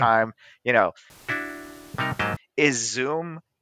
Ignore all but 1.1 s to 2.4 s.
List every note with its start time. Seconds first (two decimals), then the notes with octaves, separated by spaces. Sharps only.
1.29 D4 E4 F#4
1.98 C3 G3 D#4 A#4
2.19 G#2 F#3 A#3 G4 D#5 A5